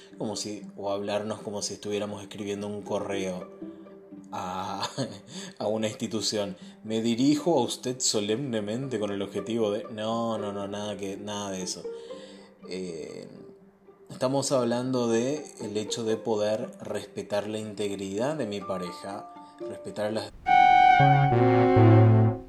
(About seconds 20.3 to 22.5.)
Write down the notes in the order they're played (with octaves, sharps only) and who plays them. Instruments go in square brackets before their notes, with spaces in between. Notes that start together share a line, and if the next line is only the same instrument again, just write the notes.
[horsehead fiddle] F#5 G5
[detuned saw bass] C#3
[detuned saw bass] A#2 [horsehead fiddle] C4 F#4
[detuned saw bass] A2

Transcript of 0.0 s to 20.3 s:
como si o a hablarnos como si estuviéramos escribiendo un correo a, a, una institución. Me dirijo a usted solemnemente con el objetivo de no, no, no, nada que nada de eso. Eh, estamos hablando de el hecho de poder respetar la integridad de mi pareja, respetar las